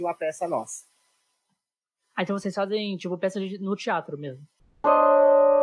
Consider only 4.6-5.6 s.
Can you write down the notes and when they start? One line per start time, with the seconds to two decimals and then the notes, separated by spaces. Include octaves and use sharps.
4.84 D4 C5 C#5 D#5